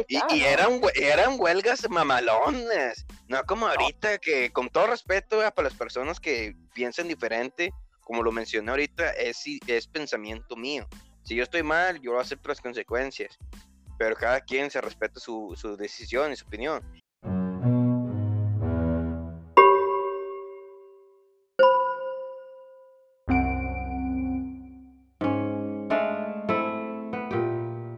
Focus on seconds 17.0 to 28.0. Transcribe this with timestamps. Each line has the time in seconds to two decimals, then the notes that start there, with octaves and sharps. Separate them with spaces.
17.21 F#2
17.59 B2
18.04 G#2
18.60 E2
19.57 G4 C#5 B5
21.59 C5 B5
23.28 C2 F#2 C4 F#5 D7
25.21 G#2 C#4
25.90 G#3 A3 D4 F5
26.49 A3 C4 E4
27.13 B3
27.31 A#2 G4